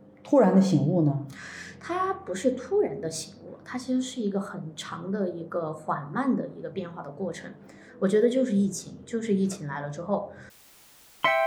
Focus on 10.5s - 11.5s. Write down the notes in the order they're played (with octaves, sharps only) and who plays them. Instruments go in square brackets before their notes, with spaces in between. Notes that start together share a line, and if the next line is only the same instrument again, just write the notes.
[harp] E5 B6 C#7 [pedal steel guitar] G5 C6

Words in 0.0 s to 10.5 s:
突然的醒悟呢？它不是突然的醒悟，它其实是一个很长的一个缓慢的一个变化的过程。我觉得就是疫情，就是疫情来了之后，